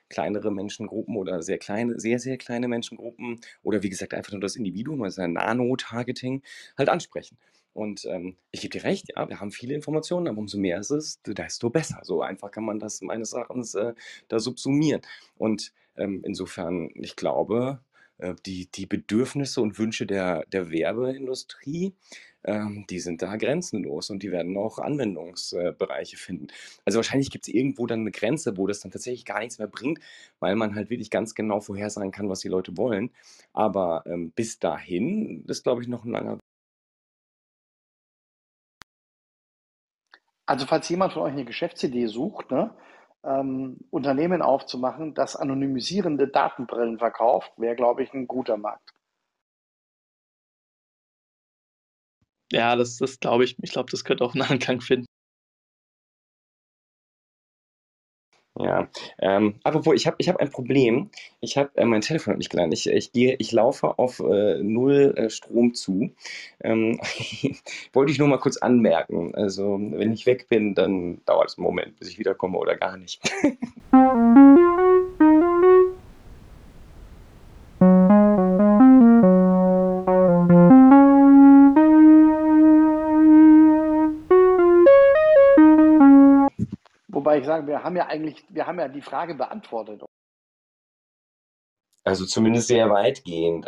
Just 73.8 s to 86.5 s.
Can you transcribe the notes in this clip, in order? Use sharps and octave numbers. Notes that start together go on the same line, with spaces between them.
C4
A#3
C#4
F4
F#4
D#4
F4
F#4
F#3
G#3
F#3
G#3
C4
A#3
F#3
F#3
F3
F3
C4
C#4
D#4
F#4
F4
C#5
D#5
C#5
D#4
D#4
C#4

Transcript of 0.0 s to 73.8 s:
kleinere Menschengruppen oder sehr kleine, sehr, sehr kleine Menschengruppen oder wie gesagt einfach nur das Individuum, also ein Nano-Targeting, halt ansprechen. Und ähm, ich gebe dir recht, ja, wir haben viele Informationen, aber umso mehr ist es, desto besser. So einfach kann man das meines Erachtens äh, da subsumieren. Und ähm, insofern, ich glaube, die, die Bedürfnisse und Wünsche der, der Werbeindustrie, ähm, die sind da grenzenlos und die werden auch Anwendungsbereiche finden. Also wahrscheinlich gibt es irgendwo dann eine Grenze, wo das dann tatsächlich gar nichts mehr bringt, weil man halt wirklich ganz genau vorhersagen kann, was die Leute wollen. Aber ähm, bis dahin ist, glaube ich, noch ein langer Also falls jemand von euch eine Geschäftsidee sucht, ne, ähm, Unternehmen aufzumachen, das anonymisierende Datenbrillen verkauft, wäre, glaube ich, ein guter Markt. Ja, das, das glaube ich. Ich glaube, das könnte auch einen Anklang finden. Ja, ähm, apropos, ich habe ich hab ein Problem. Ich habe äh, mein Telefon nicht geladen. Ich, ich, gehe, ich laufe auf äh, null äh, Strom zu. Ähm, wollte ich nur mal kurz anmerken. Also, wenn ich weg bin, dann dauert es einen Moment, bis ich wiederkomme oder gar nicht.